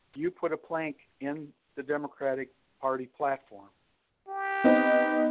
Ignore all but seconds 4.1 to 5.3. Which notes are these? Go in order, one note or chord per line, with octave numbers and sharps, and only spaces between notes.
G4
B3 C4 D#4